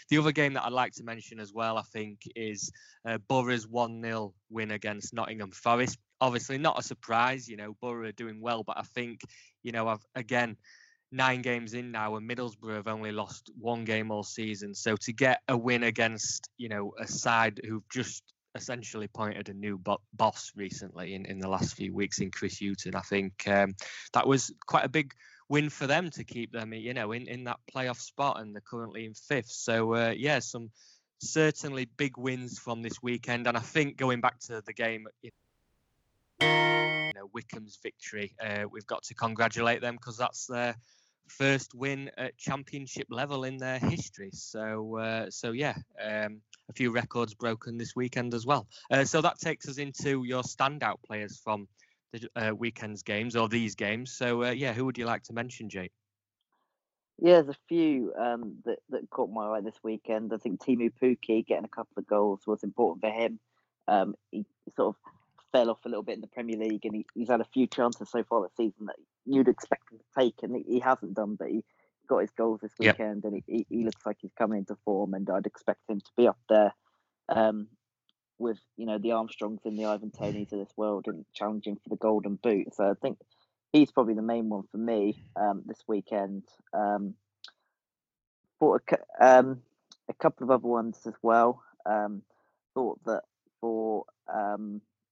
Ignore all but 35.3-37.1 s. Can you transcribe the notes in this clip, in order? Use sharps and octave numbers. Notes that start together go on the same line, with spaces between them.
D#3 F4 A#4 B6 C#7 G7